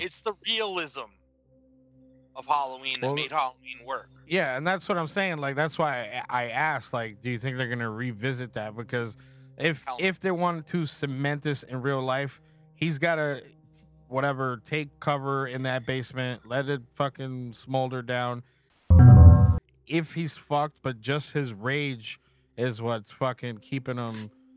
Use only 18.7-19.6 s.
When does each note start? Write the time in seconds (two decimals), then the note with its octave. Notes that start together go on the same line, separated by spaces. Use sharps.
18.90 F2
18.99 B2
19.08 G2
19.16 E2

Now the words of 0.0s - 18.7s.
it's the realism of Halloween that Well- made Halloween work. yeah, and that's what I'm saying. Like that's why I, I asked. Like, do you think they're gonna revisit that? Because if Hell if they wanted to cement this in real life, he's gotta whatever take cover in that basement, let it fucking smolder down.